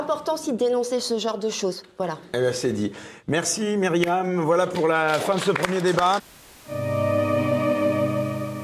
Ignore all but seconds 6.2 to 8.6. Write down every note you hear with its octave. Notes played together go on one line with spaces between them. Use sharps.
G#2 C3 B3 D#4 D5 D#5